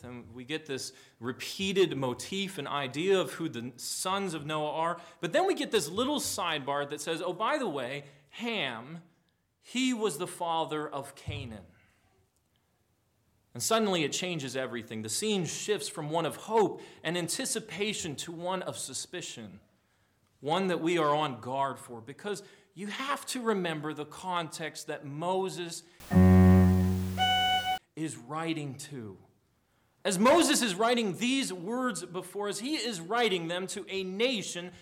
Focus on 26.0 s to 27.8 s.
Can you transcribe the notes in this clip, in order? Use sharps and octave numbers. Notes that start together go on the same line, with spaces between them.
F#2
F#5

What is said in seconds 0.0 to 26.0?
And we get this repeated motif and idea of who the sons of Noah are. But then we get this little sidebar that says, oh, by the way, Ham, he was the father of Canaan. And suddenly it changes everything. The scene shifts from one of hope and anticipation to one of suspicion, one that we are on guard for, because you have to remember the context that Moses